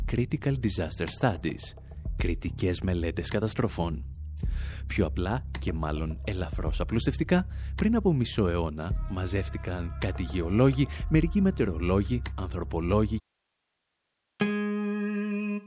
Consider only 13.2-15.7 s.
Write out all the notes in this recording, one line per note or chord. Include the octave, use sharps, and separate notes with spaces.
G#3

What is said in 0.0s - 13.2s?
Critical Disaster Studies, κριτικές μελέτες καταστροφών. Πιο απλά και μάλλον ελαφρώς απλουστευτικά, πριν από μισό αιώνα μαζεύτηκαν κάτι γεωλόγοι, μερικοί μετεωρολόγοι, ανθρωπολόγοι,